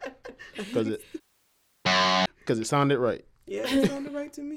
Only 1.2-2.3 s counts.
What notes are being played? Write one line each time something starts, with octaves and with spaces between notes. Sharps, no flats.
F#2